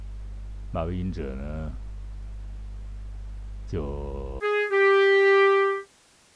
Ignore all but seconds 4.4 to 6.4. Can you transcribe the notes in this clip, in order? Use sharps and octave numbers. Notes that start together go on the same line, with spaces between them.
G#4
G4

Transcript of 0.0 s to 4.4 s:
马背隐者呢，就